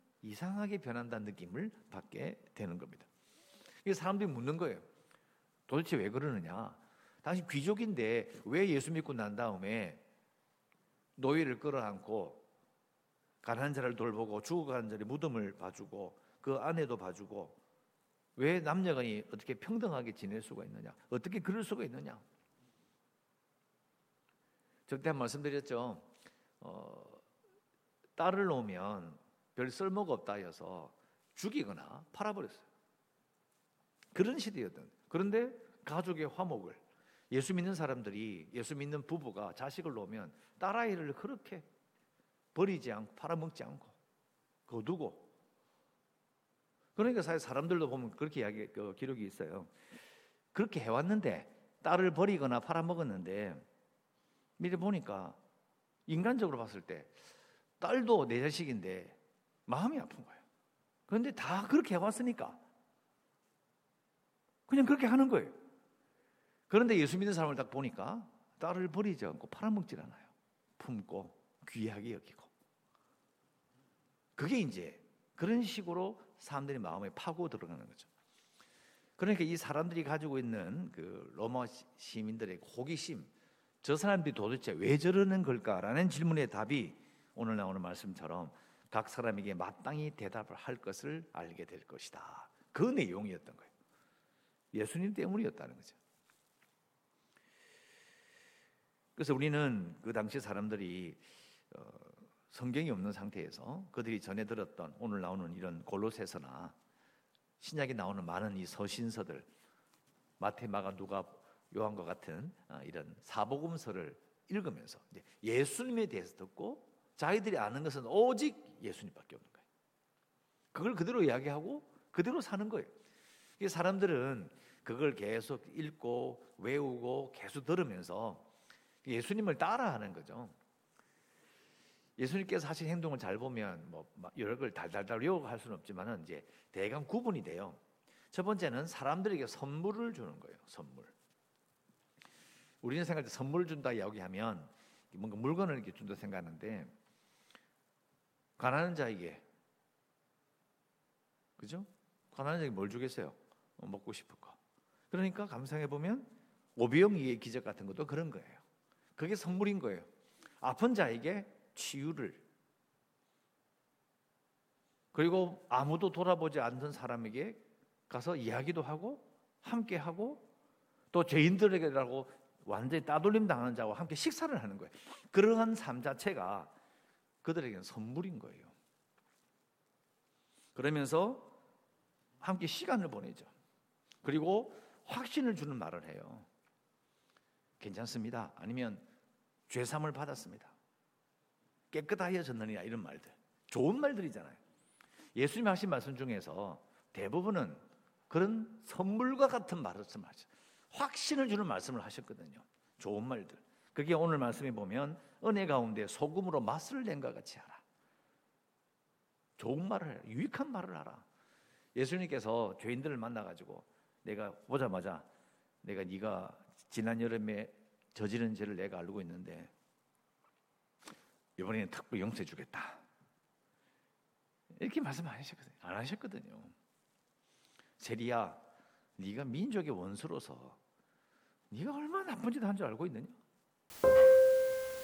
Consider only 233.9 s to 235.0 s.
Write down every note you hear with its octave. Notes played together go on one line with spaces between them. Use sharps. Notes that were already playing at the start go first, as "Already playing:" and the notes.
C5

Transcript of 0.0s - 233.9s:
이상하게 변한다는 느낌을 받게 되는 겁니다. 이 사람들이 묻는 거예요. 도대체 왜 그러느냐? 당신 귀족인데 왜 예수 믿고 난 다음에 노예를 끌어안고 가난한 자를 돌보고 죽어가는 자의 무덤을 봐주고 그 아내도 봐주고 왜 남녀간이 어떻게 평등하게 지낼 수가 있느냐? 어떻게 그럴 수가 있느냐? 저때 말씀드렸죠. 어, 딸을 놓으면 별 쓸모가 없다 해서 죽이거나 팔아버렸어요. 그런 시대였던. 그런데 가족의 화목을 예수 믿는 사람들이 예수 믿는 부부가 자식을 놓으면 딸아이를 그렇게 버리지 않고 팔아먹지 않고 거두고 그러니까 사실 사람들도 보면 그렇게 이야기 그 기록이 있어요. 그렇게 해왔는데 딸을 버리거나 팔아먹었는데 미리 보니까 인간적으로 봤을 때 딸도 내 자식인데 마음이 아픈 거예요. 그런데 다 그렇게 해왔으니까 그냥 그렇게 하는 거예요. 그런데 예수 믿는 사람을 딱 보니까 딸을 버리지 않고 팔아먹질 않아요. 품고 귀하게 여기고. 그게 이제 그런 식으로 사람들이 마음에 파고 들어가는 거죠. 그러니까 이 사람들이 가지고 있는 그 로마 시민들의 호기심, 저 사람들이 도대체 왜 저러는 걸까라는 질문의 답이 오늘 나오는 말씀처럼 각 사람에게 마땅히 대답을 할 것을 알게 될 것이다. 그 내용이었던 거예요. 예수님 때문이었다는 거죠. 그래서 우리는 그 당시 사람들이 어, 성경이 없는 상태에서 그들이 전해 들었던 오늘 나오는 이런 골로새서나 신약에 나오는 많은 이 서신서들 마태, 마가, 누가, 요한과 같은 어, 이런 사복음서를 읽으면서 예수님에 대해서 듣고 자기들이 아는 것은 오직 예수님밖에 없는 거예요. 그걸 그대로 이야기하고 그대로 사는 거예요. 사람들은 그걸 계속 읽고 외우고 계속 들으면서 예수님을 따라하는 거죠. 예수님께서 하신 행동을 잘 보면 뭐 여러 걸 달달달 외워할 수는 없지만은 이제 대강 구분이 돼요. 첫 번째는 사람들에게 선물을 주는 거예요. 선물. 우리는 생각할 때 선물 준다 이야기하면 뭔가 물건을 이렇게 준다 생각하는데 가난한 자에게 그죠? 가난한 자에게 뭘 주겠어요? 어, 먹고 싶은 거. 그러니까 감상해 보면 오비영이의 기적 같은 것도 그런 거예요. 그게 선물인 거예요. 아픈 자에게 치유를 그리고 아무도 돌아보지 않는 사람에게 가서 이야기도 하고 함께 하고 또 죄인들에게라고 완전히 따돌림 당하는 자와 함께 식사를 하는 거예요. 그러한 삶 자체가 그들에게는 선물인 거예요. 그러면서 함께 시간을 보내죠. 그리고 확신을 주는 말을 해요. 괜찮습니다. 아니면 죄삼을 받았습니다. 깨끗하여졌느냐 이런 말들. 좋은 말들이잖아요. 예수님 하신 말씀 중에서 대부분은 그런 선물과 같은 말씀을 하죠. 확신을 주는 말씀을 하셨거든요. 좋은 말들. 그게 오늘 말씀에 보면 은혜 가운데 소금으로 맛을 낸것 같이 하라. 좋은 말을 해라. 유익한 말을 하라. 예수님께서 죄인들을 만나 가지고 내가 보자마자 내가 네가 지난 여름에 저지른 죄를 내가 알고 있는데 이번에는 특별 용서해 주겠다. 이렇게 말씀 안 하셨거든요. 안 하셨거든요. 세리야, 네가 민족의 원수로서 네가 얼마나 나쁜 짓한줄 알고 있느냐?